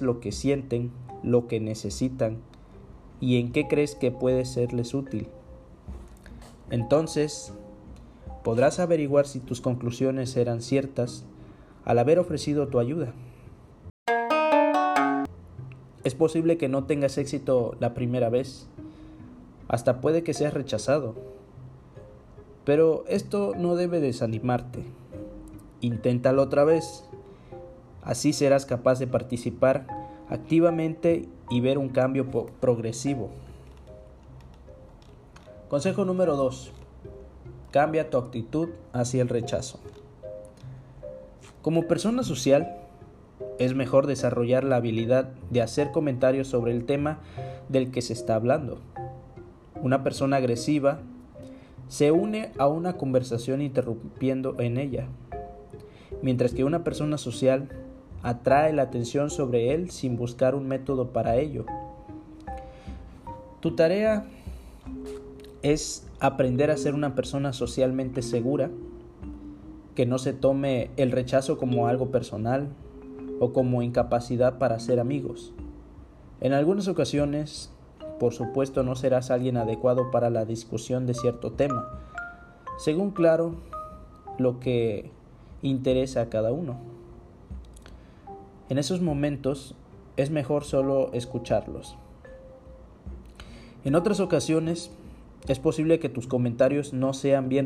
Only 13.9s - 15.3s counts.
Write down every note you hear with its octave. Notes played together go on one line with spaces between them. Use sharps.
A#3
D#4
D4
F#4
C#3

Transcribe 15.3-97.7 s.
Es posible que no tengas éxito la primera vez, hasta puede que seas rechazado. Pero esto no debe desanimarte. Inténtalo otra vez. Así serás capaz de participar activamente y ver un cambio progresivo. Consejo número 2. Cambia tu actitud hacia el rechazo. Como persona social, es mejor desarrollar la habilidad de hacer comentarios sobre el tema del que se está hablando. Una persona agresiva se une a una conversación interrumpiendo en ella, mientras que una persona social atrae la atención sobre él sin buscar un método para ello. Tu tarea es aprender a ser una persona socialmente segura, que no se tome el rechazo como algo personal o como incapacidad para ser amigos. En algunas ocasiones, por supuesto, no serás alguien adecuado para la discusión de cierto tema, según claro lo que interesa a cada uno. En esos momentos es mejor solo escucharlos. En otras ocasiones es posible que tus comentarios no sean bien